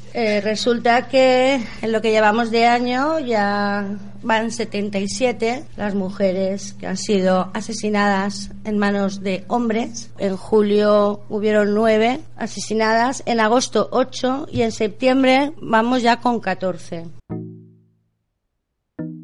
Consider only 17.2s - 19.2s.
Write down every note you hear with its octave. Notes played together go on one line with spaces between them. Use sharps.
A2 E3 A3 D#4 F#4
E3 B3 D#4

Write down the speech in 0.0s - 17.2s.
Eh, resulta que en lo que llevamos de año ya van 77 las mujeres que han sido asesinadas en manos de hombres. En julio hubieron 9 asesinadas, en agosto 8 y en septiembre vamos ya con 14.